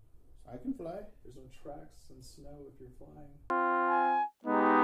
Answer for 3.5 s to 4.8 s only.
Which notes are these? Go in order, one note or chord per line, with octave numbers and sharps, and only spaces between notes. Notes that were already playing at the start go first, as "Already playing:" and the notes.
Already playing: C4 F4
G#5
G#3 B3 D#4 G4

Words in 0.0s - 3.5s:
I can fly. There's no tracks and snow if you're flying.